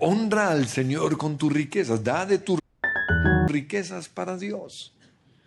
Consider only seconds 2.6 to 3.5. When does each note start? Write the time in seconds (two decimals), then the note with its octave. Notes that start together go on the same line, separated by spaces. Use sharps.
2.84 A6
2.96 G#6
3.08 E2 F#6
3.24 D#3 F#3 G#6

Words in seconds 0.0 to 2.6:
honra al Señor con tus riquezas, da de tus